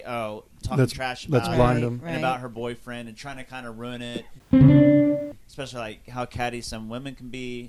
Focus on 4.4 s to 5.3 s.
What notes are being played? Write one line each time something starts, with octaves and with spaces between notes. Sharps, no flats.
C4
C#3
D4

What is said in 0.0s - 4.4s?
Oh, talking Let's- trash let's about blind her them. and Right. about her boyfriend and trying to kind of ruin it.